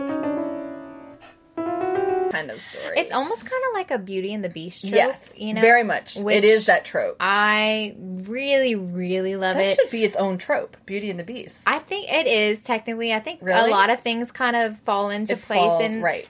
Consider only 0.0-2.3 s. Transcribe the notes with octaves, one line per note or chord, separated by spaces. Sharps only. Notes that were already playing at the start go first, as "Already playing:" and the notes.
Already playing: C#4
D#4
D4
E4
E4
F4
F#4
G4
F#4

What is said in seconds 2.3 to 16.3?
that kind of story. It's almost kind of like a Beauty and the Beast trope. Yes, you know, very much. it is that trope. I really, really love that it. should be its own trope. Beauty and the Beast. I think it is technically. I think Really? a lot of things kind of fall into It place falls, in right.